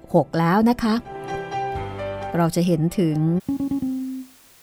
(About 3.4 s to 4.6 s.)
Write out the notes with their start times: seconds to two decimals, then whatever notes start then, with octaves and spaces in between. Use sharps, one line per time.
3.49 C#4
3.60 C#4
3.71 C#4
3.82 C4